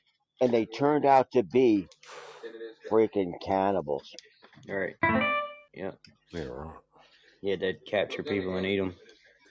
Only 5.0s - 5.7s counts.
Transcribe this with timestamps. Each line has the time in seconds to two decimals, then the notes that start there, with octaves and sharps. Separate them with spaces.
5.03 E4
5.09 A3
5.15 C4
5.21 D5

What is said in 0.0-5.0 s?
and they turned out to be freaking cannibals. All right.